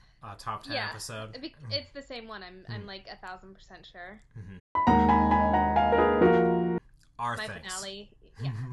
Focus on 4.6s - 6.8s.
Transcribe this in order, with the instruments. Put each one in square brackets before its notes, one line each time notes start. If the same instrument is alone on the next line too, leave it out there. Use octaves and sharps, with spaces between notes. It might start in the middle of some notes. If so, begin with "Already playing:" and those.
[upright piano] B5
[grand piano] D#2 D#3 G#3 [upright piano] F#5 A#5
[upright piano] G#5 B5
G#5 B5
F#5 A#5
F5 G#5
A#4
G#4 B4
[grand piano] F3 A#3 F4 [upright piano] F#4 A#4